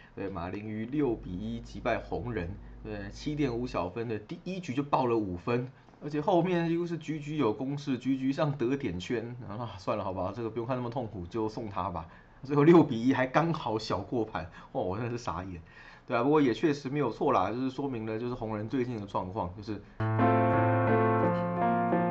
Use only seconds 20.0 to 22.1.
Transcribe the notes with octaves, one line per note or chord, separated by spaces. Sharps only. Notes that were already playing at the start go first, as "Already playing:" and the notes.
Already playing: A2
A3 C4 F4 A4
A2
A3 C4 F4 A4
F3
A#3 F4
F3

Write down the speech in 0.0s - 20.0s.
对，马林鱼六比一击败红人，对，七点五小分的第一局就爆了五分。而且后面又是局局有攻势，局局上得点圈啊，算了好吧，这个不用看那么痛苦，就送他吧。最后六比一还刚好小过盘，哇，我真的是傻眼，对啊，不过也确实没有错啦，就是说明了就是红人最近的状况，就是